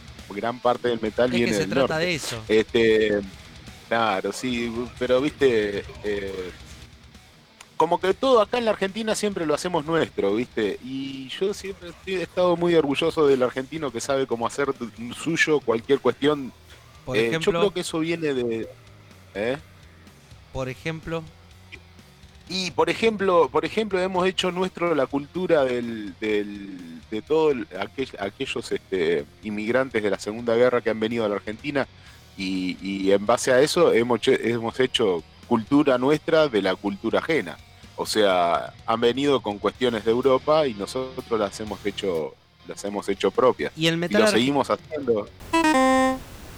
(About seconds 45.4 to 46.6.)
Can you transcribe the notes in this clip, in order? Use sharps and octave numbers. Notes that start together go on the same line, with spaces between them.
E4
D#4
C4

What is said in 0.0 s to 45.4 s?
gran parte del metal Es viene que se del trata norte. de eso. Este, claro, sí, pero viste, eh, como que todo acá en la Argentina siempre lo hacemos nuestro, viste, y yo siempre he estado muy orgulloso del argentino que sabe cómo hacer suyo cualquier cuestión. Por Eh, yo ejemplo, creo que eso viene de, ¿eh? por ejemplo, Y por ejemplo, por ejemplo, hemos hecho nuestro la cultura del, del- de todos aquellos este, inmigrantes de la Segunda Guerra que han venido a la Argentina y, y en base a eso hemos, hemos hecho cultura nuestra de la cultura ajena. O sea, han venido con cuestiones de Europa y nosotros las hemos hecho las hemos hecho propias. y el Y metal, lo ar- seguimos haciendo.